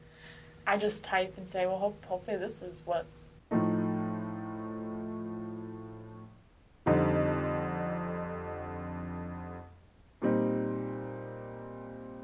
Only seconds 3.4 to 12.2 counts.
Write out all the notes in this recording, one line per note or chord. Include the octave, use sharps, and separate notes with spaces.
A2 F3 A3 D#4
F2 D3 G3 C4 D#4
A#2 G3 C4 D#4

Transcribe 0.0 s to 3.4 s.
I just type and say, well, hope, hopefully this is what